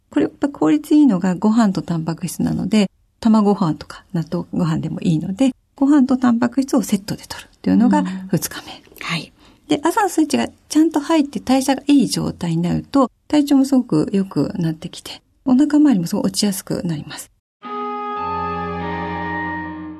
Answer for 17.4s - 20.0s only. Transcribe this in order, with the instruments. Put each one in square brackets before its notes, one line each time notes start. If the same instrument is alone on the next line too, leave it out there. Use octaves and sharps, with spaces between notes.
[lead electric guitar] B3 [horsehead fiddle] G#4 [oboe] D#6
[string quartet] F2 C4 D5 [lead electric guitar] A5
[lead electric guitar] D#4 A4 [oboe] A#5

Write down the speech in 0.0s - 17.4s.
これやっぱ効率いいのがご飯とタンパク質なので、卵ご飯とか納豆ご飯でもいいので、ご飯とタンパク質をセットで取るっていうのが2日目。はい。で、朝のスイッチがちゃんと入って代謝がいい状態になると、体調もすごく良くなってきて、お腹周りもすごい落ちやすくなります。